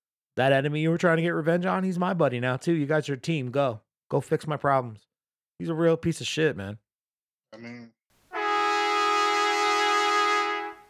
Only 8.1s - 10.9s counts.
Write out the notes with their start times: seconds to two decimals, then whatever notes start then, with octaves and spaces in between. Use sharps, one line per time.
8.34 E4 F#4 G#4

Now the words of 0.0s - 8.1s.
that enemy you were trying to get revenge on, he's my buddy now too. You guys are a team. Go, go fix my problems. He's a real piece of shit, man. I mean,